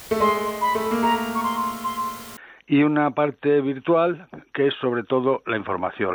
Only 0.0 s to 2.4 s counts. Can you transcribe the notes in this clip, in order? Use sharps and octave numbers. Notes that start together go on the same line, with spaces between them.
A3
G#3 C6
B5
A3
A#3
A3 A#5
C#6
C6
C6